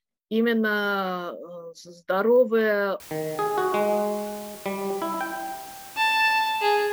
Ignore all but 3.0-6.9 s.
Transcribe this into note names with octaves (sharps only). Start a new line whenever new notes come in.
D#3
G#4
F#4
G#3
G3
E4
G5
A5
G#4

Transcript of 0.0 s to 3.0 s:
именно здоровая